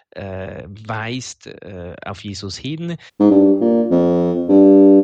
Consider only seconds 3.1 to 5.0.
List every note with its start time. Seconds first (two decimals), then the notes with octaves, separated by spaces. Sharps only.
3.20 G#2
3.31 G2
3.61 A#2
3.91 F2
4.49 G2